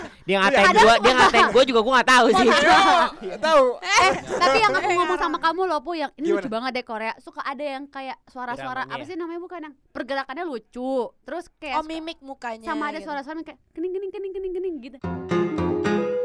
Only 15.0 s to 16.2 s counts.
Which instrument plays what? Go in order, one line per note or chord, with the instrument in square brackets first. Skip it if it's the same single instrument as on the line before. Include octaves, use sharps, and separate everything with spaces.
[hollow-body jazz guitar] F2 [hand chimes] F#4
[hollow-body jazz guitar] F3 G#3
[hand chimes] D#4
[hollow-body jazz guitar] F2 [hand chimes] F4
[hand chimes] G#4
[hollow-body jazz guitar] F3 G#3 [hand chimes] G#4
[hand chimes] B4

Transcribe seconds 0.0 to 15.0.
dia ngatain gua dia ngatain gua juga gua nggak tahu sih tahu. Eh, tapi yang aku ngomong sama kamu loh, Pu, yang ini Gimana? lucu banget deh Korea. Suka ada yang kayak suara-suara apa sih namanya bukan yang pergerakannya lucu. Terus kayak Oh mimik mukanya. sama ada gitu. suara-suara yang kayak kening kening kening kening kening gitu.